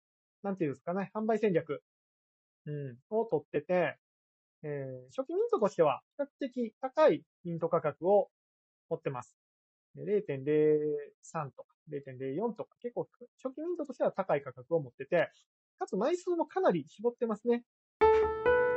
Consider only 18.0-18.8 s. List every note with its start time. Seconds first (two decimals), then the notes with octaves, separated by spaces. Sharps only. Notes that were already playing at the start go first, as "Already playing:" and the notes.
18.01 A4
18.23 A4
18.46 B4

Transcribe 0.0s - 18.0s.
なんていうんですかね、販売戦略、うん、を取ってて、えー、初期ミントとしては比較的高いミント価格を持ってます。0.03とか0.04とか結構 初期ミントとしては高い価格を持ってて、かつ枚数もかなり絞ってますね。